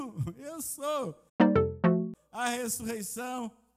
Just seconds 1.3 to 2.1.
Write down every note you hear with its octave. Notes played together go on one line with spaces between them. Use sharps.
G3 A#3 D#4 C5 D5
F2 C3 A4
F3 A3 F#4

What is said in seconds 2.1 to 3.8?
a ressurreição